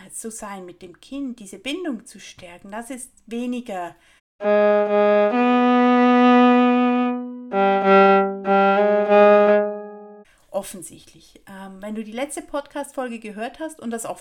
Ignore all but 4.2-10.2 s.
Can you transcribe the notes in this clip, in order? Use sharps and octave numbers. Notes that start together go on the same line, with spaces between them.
G#3
G#3
B3
G3
G3
G3
G#3
G#3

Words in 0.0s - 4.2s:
zu sein mit dem Kind, diese Bindung zu stärken, das ist weniger